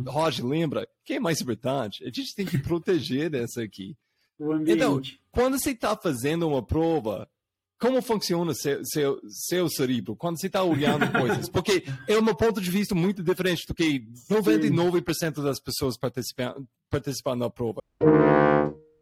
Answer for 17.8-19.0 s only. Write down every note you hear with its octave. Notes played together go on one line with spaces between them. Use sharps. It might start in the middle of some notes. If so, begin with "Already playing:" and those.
D2 D#3 A#4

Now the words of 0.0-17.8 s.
Roger, lembra? Quem é mais importante? A gente tem que proteger dessa aqui. Então, quando você está fazendo uma prova, como funciona seu, seu, seu cérebro quando você está olhando coisas? Porque é um ponto de vista muito diferente do que 99% das pessoas participando, participando da prova.